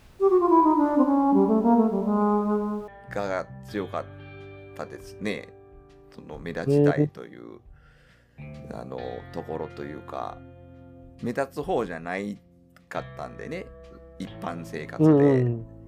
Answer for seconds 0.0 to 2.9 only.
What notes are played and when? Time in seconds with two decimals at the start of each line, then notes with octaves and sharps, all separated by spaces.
0.20 G4
0.30 F#4
0.40 F4
0.49 E4
0.63 D#4
0.77 D4
0.98 C4
1.06 C#4
1.34 G3
1.48 A3
1.63 A#3
1.77 A3
1.91 G3
2.04 G#3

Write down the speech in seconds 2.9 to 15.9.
が強かったですね。その目立ちたいという、あのところというか目立つ方じゃないかったんでね。一般生活うで、